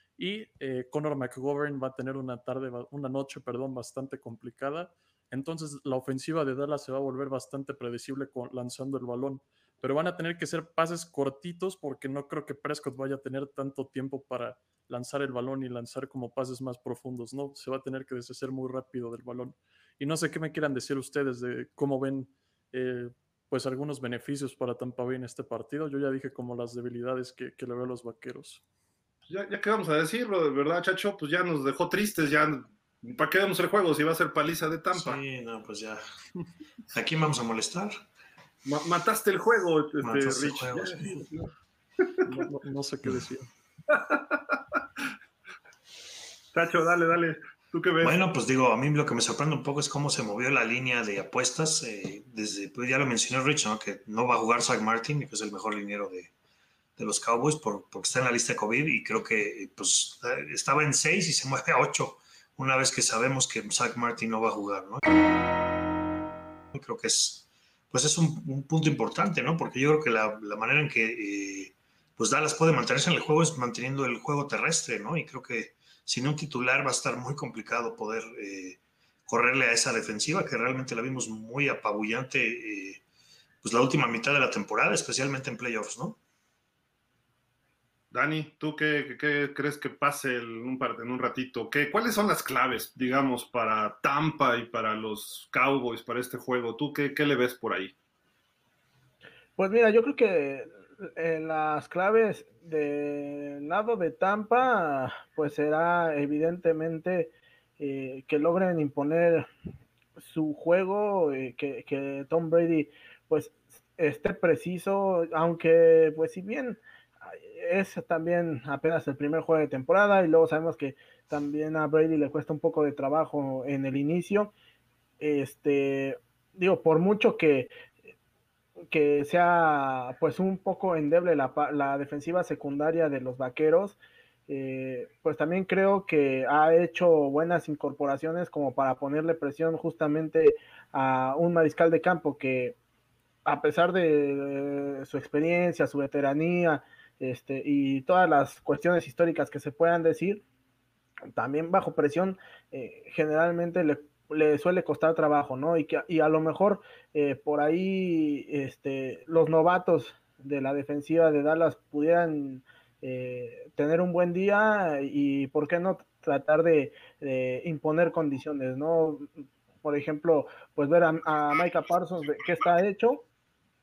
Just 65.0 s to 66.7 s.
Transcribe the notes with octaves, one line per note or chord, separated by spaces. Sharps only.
F1 D#4 B6 C#7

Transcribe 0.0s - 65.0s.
y eh, McGovern va a tener una tarde, una noche, perdón, bastante complicada. Entonces la ofensiva de Dallas se va a volver bastante predecible lanzando el balón pero van a tener que ser pases cortitos porque no creo que Prescott vaya a tener tanto tiempo para lanzar el balón y lanzar como pases más profundos, ¿no? Se va a tener que deshacer muy rápido del balón. Y no sé qué me quieran decir ustedes de cómo ven, eh, pues, algunos beneficios para Tampa Bay en este partido. Yo ya dije como las debilidades que, le veo a los vaqueros. Ya, ya que vamos a decirlo, de verdad, Chacho, pues ya nos dejó tristes, ya ¿Para qué vemos el juego si va a ser paliza de Tampa? Sí, no, pues ya. ¿A quién vamos a molestar? mataste el juego, este, Rich. no, sé qué decir. Tacho, dale, dale. ¿Tú qué ves? Bueno, pues digo, a mí lo que me sorprende un poco es cómo se movió la línea de apuestas. Eh, desde, pues ya lo mencionó Rich, ¿no? que no va a jugar Zach Martin, que es el mejor liniero de, los Cowboys, por, porque está en la lista de COVID y creo que pues estaba en 6 y se mueve a 8 una vez que sabemos que Zach Martin no va a jugar, ¿no?